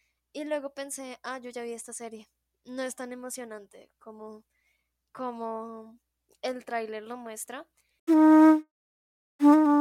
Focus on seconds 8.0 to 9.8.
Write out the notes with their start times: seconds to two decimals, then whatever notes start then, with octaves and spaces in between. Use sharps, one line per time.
8.08 E4
8.13 D#4
9.41 D4
9.53 D#4
9.66 D4